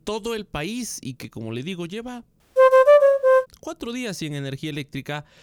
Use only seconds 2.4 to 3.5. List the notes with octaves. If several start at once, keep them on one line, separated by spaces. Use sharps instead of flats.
C5
C5
D5
C#5
C5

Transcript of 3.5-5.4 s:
cuatro días sin energía eléctrica